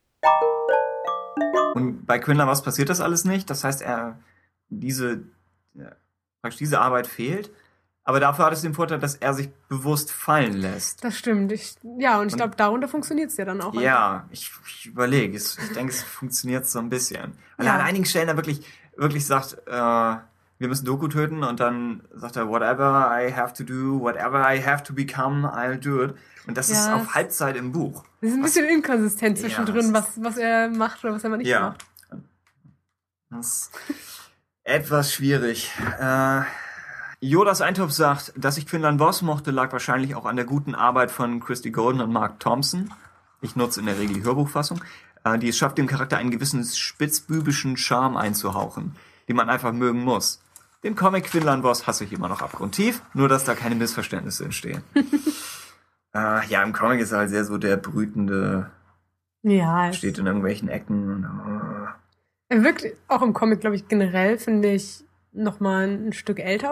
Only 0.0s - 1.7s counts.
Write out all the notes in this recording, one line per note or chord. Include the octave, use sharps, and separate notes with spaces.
D#5 G5 A#5 B5 D6
A#4
C5 D5 A5
F5 D6
D4 E5
F#4 D#5 C6 D6 D#6